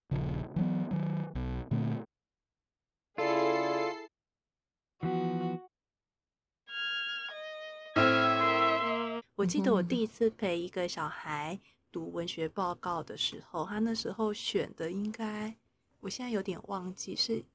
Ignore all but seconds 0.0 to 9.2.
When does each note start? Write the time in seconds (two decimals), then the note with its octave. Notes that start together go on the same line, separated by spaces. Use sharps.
0.11 D#1 A#1 C#3
0.56 E3 F#3 B3
0.91 D#3 F#3
1.35 B1
1.71 A#2 D3 A3 C4
3.18 C#3 E4 F4 G#4 A4 D5 C7
5.03 E3 F3 B3 F#4
6.70 F6 G#6
7.31 D#5
7.96 A2 C4 E5 E6 F6 G#6
8.40 A#4 C6
8.82 A#3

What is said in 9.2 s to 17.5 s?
我记得我第一次陪一个小孩读文学报告的时候，他那时候选的应该，我现在有点忘记是。